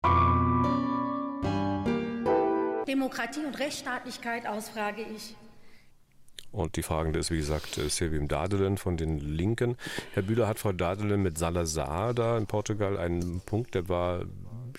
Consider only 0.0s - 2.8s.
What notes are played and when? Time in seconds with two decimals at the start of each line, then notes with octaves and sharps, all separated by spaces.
0.04 F2 B2 B5 C#6 D6
0.64 C#4 D5
1.43 G2 G3 G#5
1.86 A#3 G4
2.26 E4 G4 A4 B4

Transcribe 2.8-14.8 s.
Demokratie und Rechtsstaatlichkeit aus, frage ich. Und die Fragende ist, wie gesagt, äh, Silvium Dadelen von den Linken. Herr Bühler hat Frau Dadelen mit Salazar da in Portugal einen Punkt, der war